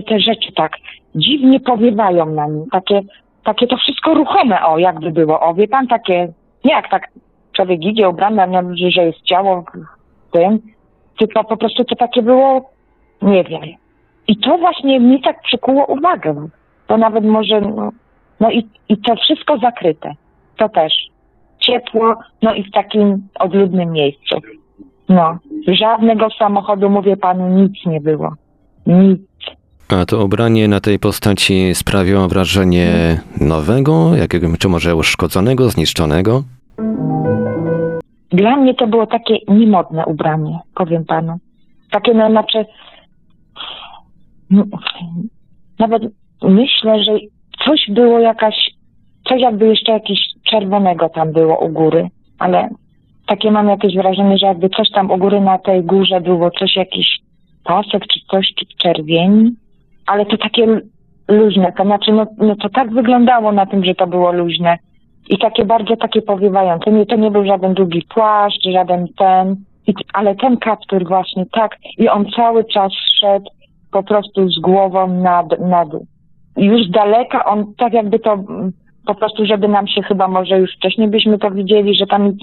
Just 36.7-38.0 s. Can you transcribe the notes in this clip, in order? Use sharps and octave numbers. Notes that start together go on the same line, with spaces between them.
A3
C3 D#3
G4
A2 B4
C5
E3
B4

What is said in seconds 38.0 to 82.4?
Dla mnie to było takie niemodne ubranie, powiem panu. Takie, no, znaczy, nawet myślę, że coś było jakaś, coś jakby jeszcze jakieś czerwonego tam było u góry, ale takie mam jakieś wrażenie, że jakby coś tam u góry na tej górze było, coś jakiś pasek czy coś, czy czerwieni, ale to takie luźne, to znaczy, no, no to tak wyglądało na tym, że to było luźne i takie bardzo takie powiewające. Nie, to nie był żaden długi płaszcz, żaden ten, i, ale ten kaptur właśnie tak i on cały czas szedł po prostu z głową nad, nad już z daleka on tak jakby to mm, po prostu, żeby nam się chyba może już wcześniej byśmy to widzieli, że tam nic